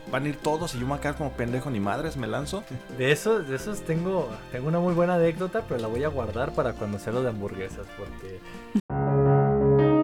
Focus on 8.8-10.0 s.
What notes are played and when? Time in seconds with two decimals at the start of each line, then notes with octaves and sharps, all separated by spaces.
8.90 C#2
9.07 C#3
9.26 C#2
9.42 G#3
9.61 C#3
9.79 D#4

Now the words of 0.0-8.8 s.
van a ir todos y yo me voy a quedar como pendejo, ni madres, me lanzo. De esos, de esos tengo, tengo una muy buena anécdota, pero la voy a guardar para cuando sea lo de hamburguesas, porque